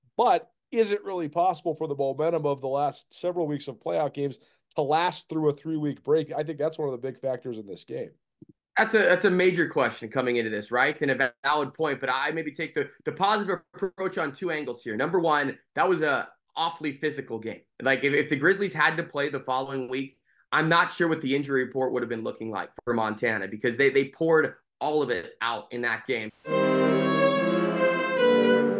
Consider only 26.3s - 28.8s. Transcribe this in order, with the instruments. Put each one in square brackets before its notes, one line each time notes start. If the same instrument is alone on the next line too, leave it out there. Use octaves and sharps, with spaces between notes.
[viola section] D#3 G3 C4 E4 C5
C#5
F3 G#3 C4 E4
C5
D3 G3 A#3 B4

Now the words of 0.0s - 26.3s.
But is it really possible for the momentum of the last several weeks of playoff games to last through a three week break? I think that's one of the big factors in this game. That's a that's a major question coming into this, right? And a valid point, but I maybe take the the positive approach on two angles here. Number one, that was a awfully physical game. Like if, if the Grizzlies had to play the following week, I'm not sure what the injury report would have been looking like for Montana because they they poured all of it out in that game.